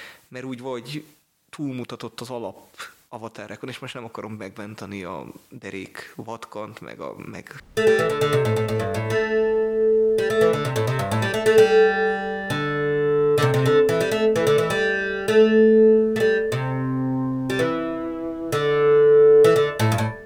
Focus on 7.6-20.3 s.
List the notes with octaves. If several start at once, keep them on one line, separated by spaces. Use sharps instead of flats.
A3
G3
E3
D3
D3
C3
A2
A2
A2
G2
A2
A3
G3
A3
E3
D3
C3
A2
C3
G2
A2
G3
A3
A3
G3
D3
D3
C3
C3
D3
E3
G3
A3
E3
D3
E3
G3
A3
A3
G3
C3
G3
E3
D3
E3
D3
A2
G2
A2